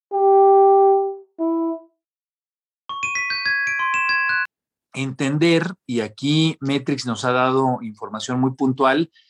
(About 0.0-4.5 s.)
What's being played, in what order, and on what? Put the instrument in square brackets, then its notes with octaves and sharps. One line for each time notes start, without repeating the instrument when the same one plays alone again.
[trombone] G4
E4
[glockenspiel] C#6
D#7
B6
G6
G#6
D7
C6
E7
G#6
F#6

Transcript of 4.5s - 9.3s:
entender, y aquí Metrix nos ha dado información muy puntual,